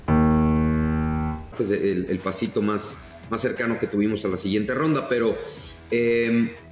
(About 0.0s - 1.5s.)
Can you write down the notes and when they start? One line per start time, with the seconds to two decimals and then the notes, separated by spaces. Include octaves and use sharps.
0.08 D#2